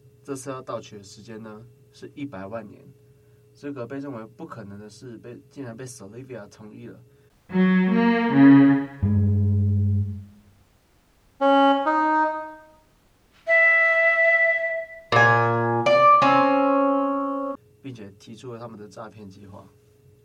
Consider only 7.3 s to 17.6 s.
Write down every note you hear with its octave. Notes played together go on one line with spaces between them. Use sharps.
F#3
A#3
C#3
G2 G#3
C#4
D#4
E5
A#2 G#5
D5
C4 C#4